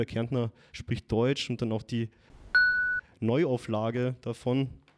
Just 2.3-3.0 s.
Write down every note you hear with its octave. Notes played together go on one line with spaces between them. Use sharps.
F#6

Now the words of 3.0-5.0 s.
Neuauflage davon